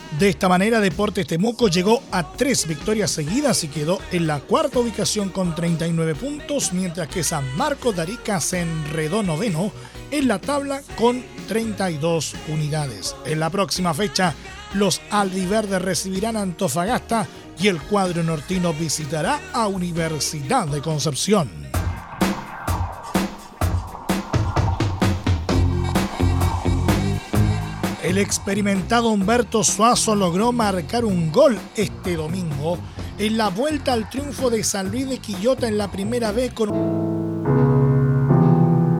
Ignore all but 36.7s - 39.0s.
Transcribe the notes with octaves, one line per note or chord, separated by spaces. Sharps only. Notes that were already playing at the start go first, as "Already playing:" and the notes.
Already playing: G#2 E3 A3
C#2 B2 G#3
E2 C3 F3